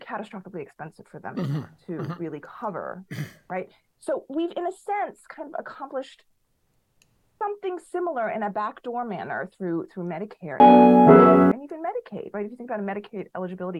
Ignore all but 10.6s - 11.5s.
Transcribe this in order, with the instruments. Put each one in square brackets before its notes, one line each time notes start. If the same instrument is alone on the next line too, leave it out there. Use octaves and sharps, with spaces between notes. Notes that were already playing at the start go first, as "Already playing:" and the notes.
Already playing: [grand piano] F#3 B3 D4 A4 [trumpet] G#5
[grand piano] F#3 C#4 G#4 B4 [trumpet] E5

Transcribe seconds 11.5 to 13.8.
and even Medicaid, right? If you think about a Medicaid eligibility